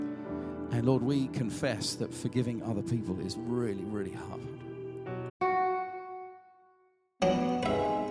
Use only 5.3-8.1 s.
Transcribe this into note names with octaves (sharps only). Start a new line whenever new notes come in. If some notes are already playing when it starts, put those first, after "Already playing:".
F#4
F#3 B3 D4
C3 D#3 G#3 B4 E5